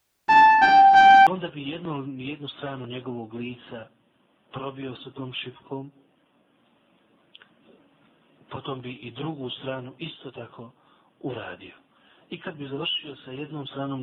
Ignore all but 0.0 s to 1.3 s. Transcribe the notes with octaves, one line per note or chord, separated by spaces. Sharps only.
A5
G5
G5